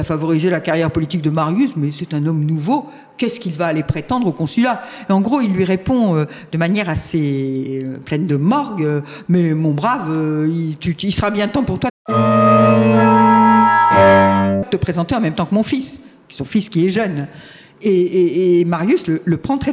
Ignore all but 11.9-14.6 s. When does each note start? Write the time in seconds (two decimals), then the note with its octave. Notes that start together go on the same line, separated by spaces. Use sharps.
12.08 A#2 A3 D#5
12.94 E4 G#4 A#5
13.90 G2 G3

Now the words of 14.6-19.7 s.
de te présenter en même temps que mon fils son fils qui est jeune. Et, Marius le, prend très